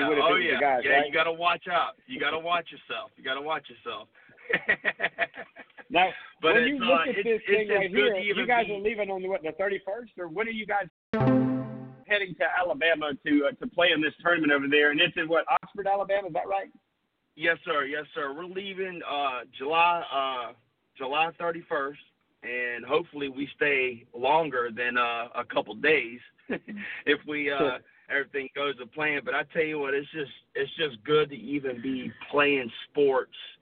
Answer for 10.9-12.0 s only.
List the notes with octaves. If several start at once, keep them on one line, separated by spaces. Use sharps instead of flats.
A3
C3
C4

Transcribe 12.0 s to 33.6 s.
heading to Alabama to uh, to play in this tournament over there? And it's in what Oxford, Alabama? Is that right? Yes, sir. Yes, sir. We're leaving uh, July uh, July 31st, and hopefully we stay longer than uh, a couple days if we uh, everything goes to plan. But I tell you what, it's just it's just good to even be playing sports